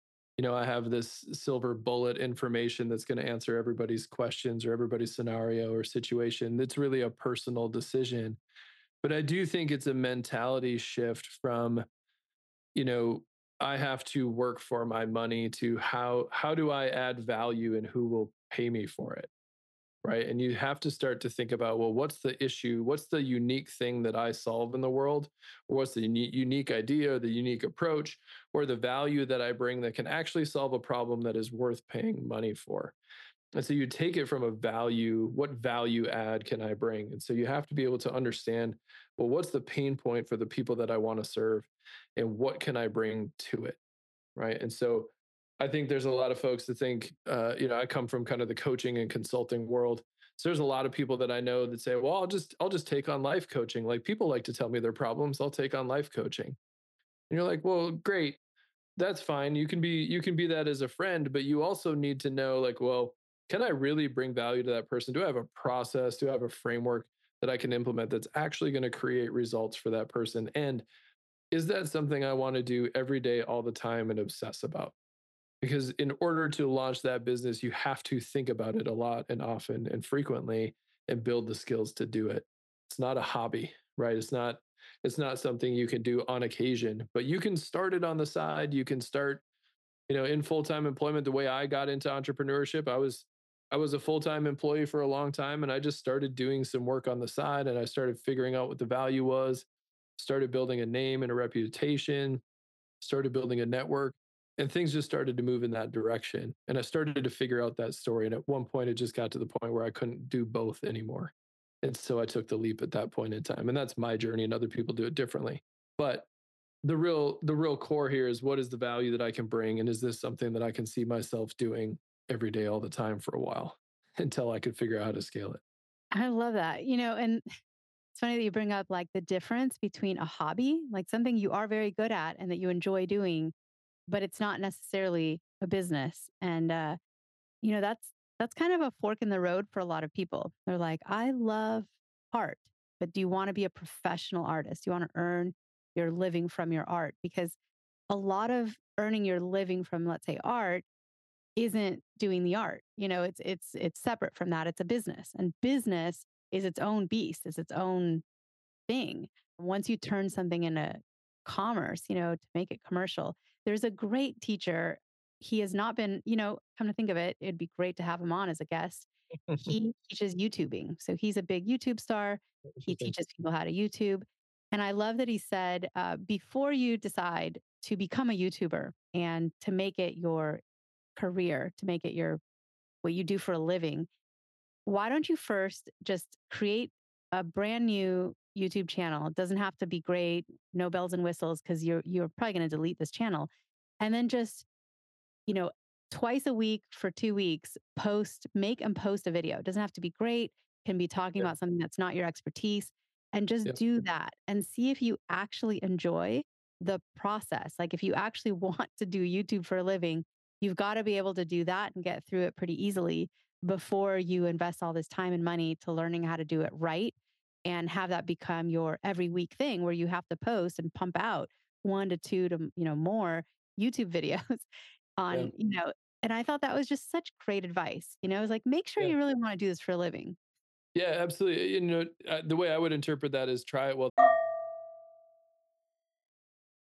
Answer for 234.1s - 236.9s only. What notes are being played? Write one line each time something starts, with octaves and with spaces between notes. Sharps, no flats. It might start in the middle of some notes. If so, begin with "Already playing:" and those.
E5 F5 D6